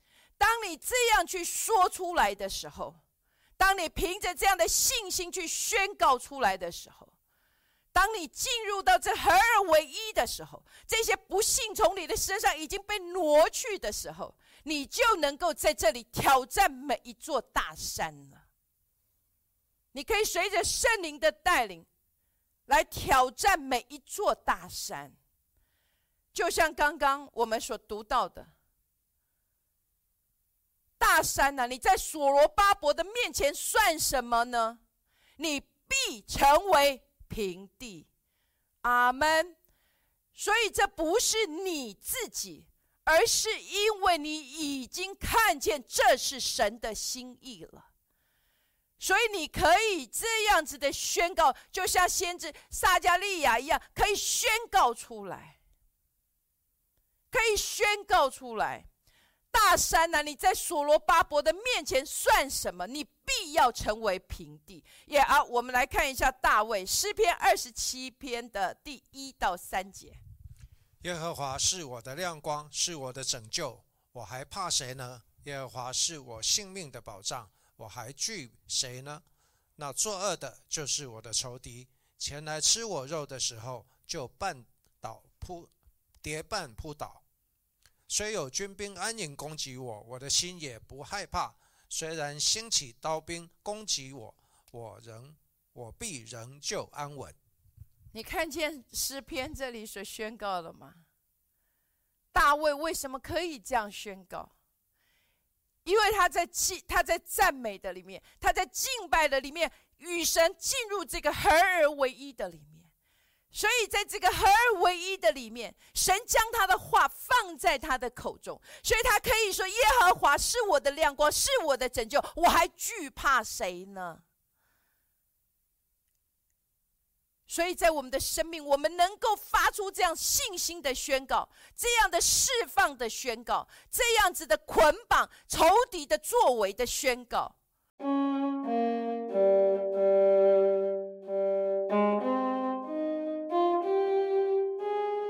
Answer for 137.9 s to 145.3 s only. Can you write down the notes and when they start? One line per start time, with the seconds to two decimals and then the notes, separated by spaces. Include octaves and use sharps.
138.01 C#4
138.66 A#3
139.30 G3
139.95 G3
141.24 G3
141.90 G#3
142.21 C4
142.85 D#4
143.51 F4
143.83 G4
144.80 G#4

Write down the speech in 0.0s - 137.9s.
当你这样去说出来的时候，当你凭着这样的信心去宣告出来的时候，当你进入到这合二为一的时候，这些不幸从你的身上已经被挪去的时候，你就能够在这里挑战每一座大山了。你可以随着圣灵的带领，来挑战每一座大山，就像刚刚我们所读到的。大山呐，你在所罗巴伯的面前算什么呢？你必成为平地。阿门。所以这不是你自己，而是因为你已经看见这是神的心意了，所以你可以这样子的宣告，就像先知撒加利亚一样，可以宣告出来，可以宣告出来。大山呐，你在所罗巴伯的面前算什么？你必要成为平地。也啊，我们来看一下大卫诗篇二十七篇的第一到三节。耶和华是我的亮光，是我的拯救，我还怕谁呢？耶和华是我性命的保障，我还惧谁呢？那作恶的就是我的仇敌，前来吃我肉的时候，就绊倒扑跌绊扑倒。虽有军兵安营攻击我，我的心也不害怕。虽然兴起刀兵攻击我，我仍我必仍旧安稳。你看见诗篇这里所宣告了吗？大卫为什么可以这样宣告？因为他在敬，他在赞美的里面，他在敬拜的里面，与神进入这个合而为一的里面。所以，在这个合而为一的里面，神将他的话放在他的口中，所以他可以说：“耶和华是我的亮光，是我的拯救，我还惧怕谁呢？”所以在我们的生命，我们能够发出这样信心的宣告，这样的释放的宣告，这样子的捆绑仇敌的作为的宣告，